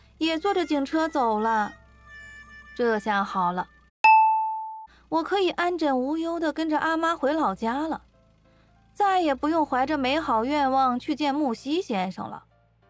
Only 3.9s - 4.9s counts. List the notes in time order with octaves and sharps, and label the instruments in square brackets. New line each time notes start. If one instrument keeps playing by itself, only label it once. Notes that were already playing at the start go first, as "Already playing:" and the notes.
[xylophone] A5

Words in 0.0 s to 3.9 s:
也坐着警车走了。这下好了，